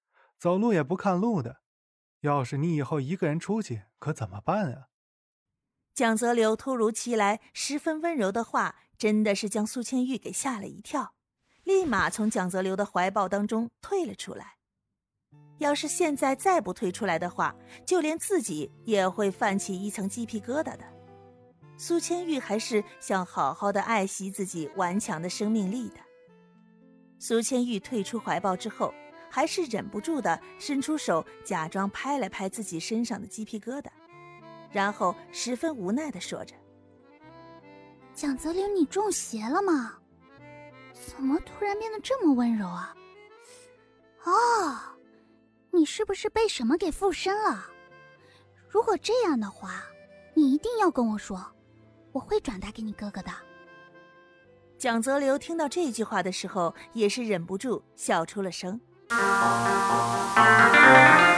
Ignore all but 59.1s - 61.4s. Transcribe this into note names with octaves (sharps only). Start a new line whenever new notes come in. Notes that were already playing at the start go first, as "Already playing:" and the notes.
Already playing: A#3
G3
A#2
G3
A#2
G3
A#2 A3
G3 A#3
D4
C3 C4
D4
F3 D#4
F4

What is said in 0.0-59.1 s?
走路也不看路的。要是你以后一个人出去，可怎么办啊？蒋泽流突如其来、十分温柔的话，真的是将苏千玉给吓了一跳，立马从蒋泽流的怀抱当中退了出来。要是现在再不退出来的话，就连自己也会泛起一层鸡皮疙瘩的。苏千玉还是想好好的爱惜自己顽强的生命力的。苏千玉退出怀抱之后，还是忍不住的伸出手，假装拍了拍自己身上的鸡皮疙瘩，然后十分无奈的说着：“蒋泽林，你中邪了吗？怎么突然变得这么温柔啊？哦，你是不是被什么给附身了？如果这样的话，你一定要跟我说，我会转达给你哥哥的。”蒋泽流听到这句话的时候，也是忍不住笑出了声，